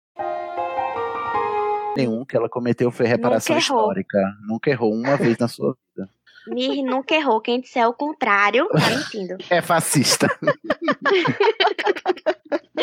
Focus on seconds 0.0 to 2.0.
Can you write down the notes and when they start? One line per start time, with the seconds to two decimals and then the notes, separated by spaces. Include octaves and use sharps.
0.19 F4 D#5 G5
0.57 C5 F5 G#5
0.77 G5 A#5
0.96 A#4 A#5 D6
1.15 A#5 D6
1.26 A#5
1.34 G#4 G#5 C6